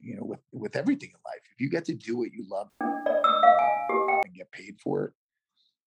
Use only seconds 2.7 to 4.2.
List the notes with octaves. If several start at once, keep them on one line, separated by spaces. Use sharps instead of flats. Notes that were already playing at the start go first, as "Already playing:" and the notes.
D4
D5
E6
F5
G#5
G4
G5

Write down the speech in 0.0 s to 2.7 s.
You know with with everything in life if you get to do what you love